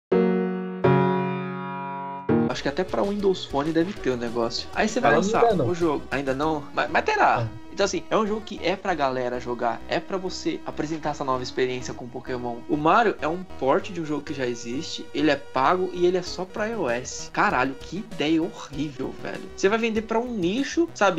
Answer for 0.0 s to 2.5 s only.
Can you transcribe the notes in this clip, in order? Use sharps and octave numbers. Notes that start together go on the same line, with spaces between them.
F#3 A#3
C#3 F#3
A#2 D#3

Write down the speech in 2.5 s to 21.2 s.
Acho que até para Windows Phone deve ter o negócio. Aí você vai lançar o jogo. Ainda não? Mas, mas terá. É. Então, assim, é um jogo que é pra galera jogar, é para você apresentar essa nova experiência com Pokémon. O Mario é um port de um jogo que já existe, ele é pago e ele é só pra iOS. Caralho, que ideia horrível, velho. Você vai vender para um nicho, sabe?